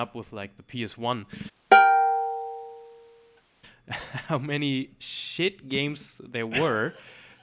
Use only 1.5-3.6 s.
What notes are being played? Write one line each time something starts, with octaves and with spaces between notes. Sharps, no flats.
A#4 G5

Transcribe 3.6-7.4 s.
how many shit games there were